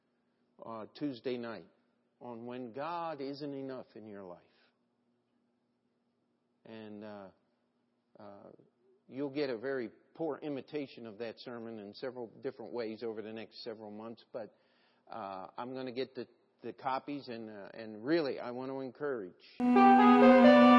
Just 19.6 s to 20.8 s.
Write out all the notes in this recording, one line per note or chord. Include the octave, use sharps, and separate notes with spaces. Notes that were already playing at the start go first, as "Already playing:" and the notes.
Already playing: B3
G4
G#4
C5
D5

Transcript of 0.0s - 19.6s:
uh, Tuesday night on when God isn't enough in your life. And uh, uh, you'll get a very poor imitation of that sermon in several different ways over the next several months. But uh, I'm going to get the, the copies, and uh, and really, I want to encourage